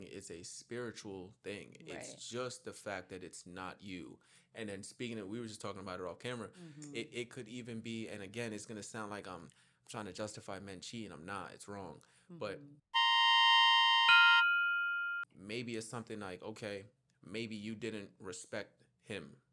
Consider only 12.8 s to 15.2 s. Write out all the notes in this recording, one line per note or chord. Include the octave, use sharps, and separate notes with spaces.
A#5 C6
F6 D#7 F#7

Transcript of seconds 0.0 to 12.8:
It's a spiritual thing. Right. it's just the fact that it's not you. And then speaking of we were just talking about it off camera. Mhm. it, it could even be and again it's going to sound like i'm trying to justify men cheating. I'm not. It's wrong. But Mhm.